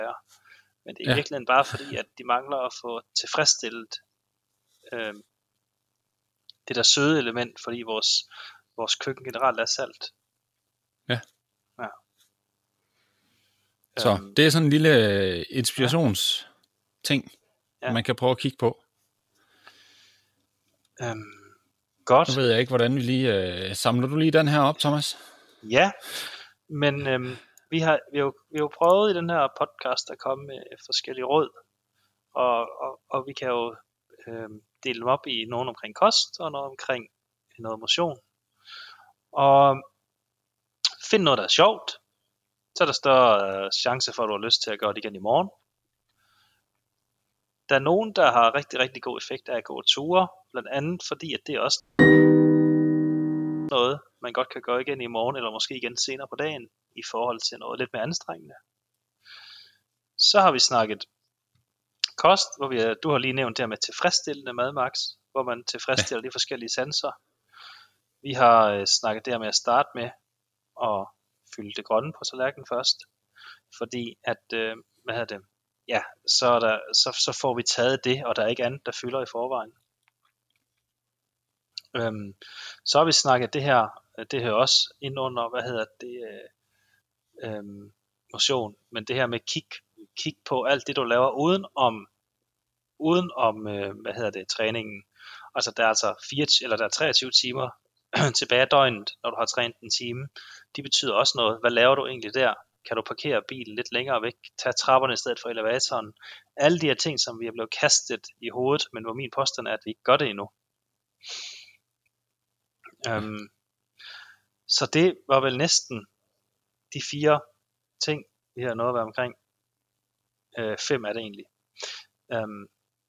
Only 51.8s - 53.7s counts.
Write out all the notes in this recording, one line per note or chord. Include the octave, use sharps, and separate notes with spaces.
D#3 G3 B3 A#6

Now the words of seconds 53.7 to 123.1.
noget, man godt kan gøre igen i morgen, eller måske igen senere på dagen, i forhold til noget lidt mere anstrengende. Så har vi snakket kost, hvor vi, du har lige nævnt det her med tilfredsstillende mad, Max, hvor man tilfredsstiller de forskellige sanser. Vi har øh, snakket det her med at starte med at fylde det grønne på tallerkenen først, fordi at, øh, hvad hedder det, ja, så, er der, så, så får vi taget det, og der er ikke andet, der fylder i forvejen. Øhm, så har vi snakket det her, det hører også ind under, hvad hedder det, øh, øhm, motion, men det her med kig, kig på alt det, du laver uden om, uden om øh, hvad hedder det, træningen. Altså der er altså 4, eller der er 23 timer tilbage af døgnet, når du har trænet en time. De betyder også noget. Hvad laver du egentlig der? Kan du parkere bilen lidt længere væk? Tag trapperne i stedet for elevatoren? Alle de her ting, som vi er blevet kastet i hovedet, men hvor min påstand er, at vi ikke gør det endnu. Øhm, så det var vel næsten de fire ting, vi har noget at være omkring. Øh, fem er det egentlig. Øhm,